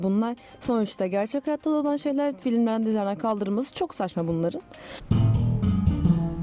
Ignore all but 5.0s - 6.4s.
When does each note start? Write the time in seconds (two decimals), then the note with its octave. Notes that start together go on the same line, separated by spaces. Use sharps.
5.11 A2 C3 D#3
5.34 D#1
5.62 F#2 G#3
5.86 D#2 D4
6.04 D2 E3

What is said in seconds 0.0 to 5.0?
bunlar. Sonuçta gerçek hayatta olan şeyler filmlerden dizilerden kaldırılması çok saçma bunların.